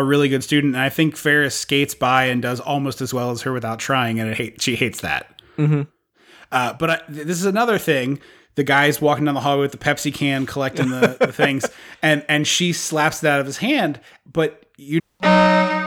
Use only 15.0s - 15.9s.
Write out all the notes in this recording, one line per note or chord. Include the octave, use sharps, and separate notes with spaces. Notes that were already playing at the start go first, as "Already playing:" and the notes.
F#3 D#4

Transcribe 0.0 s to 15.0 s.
really good student, and I think Ferris skates by and does almost as well as her without trying, and hate, she hates that. Mhm. Uh, but I, this is another thing. The guy's walking down the hallway with the Pepsi can, collecting the, the things, and and she slaps it out of his hand. But you